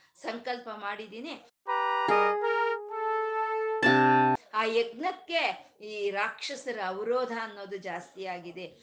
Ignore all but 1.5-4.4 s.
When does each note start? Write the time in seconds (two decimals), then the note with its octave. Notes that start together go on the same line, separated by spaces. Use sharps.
1.67 G4 B4 A#5
2.08 G3 G#4 A#4 D#5
2.42 A#4
2.92 A4
3.83 C3 D4 A5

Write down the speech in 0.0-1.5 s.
ಸಂಕಲ್ಪ ಮಾಡಿದ್ದೀನಿ.